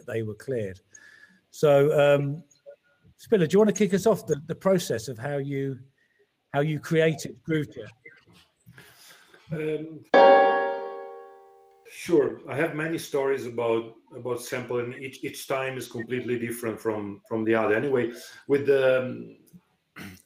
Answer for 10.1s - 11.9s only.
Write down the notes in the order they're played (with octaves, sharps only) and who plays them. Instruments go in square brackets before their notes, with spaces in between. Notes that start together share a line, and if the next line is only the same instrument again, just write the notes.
[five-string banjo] G4 A#4 [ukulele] C#5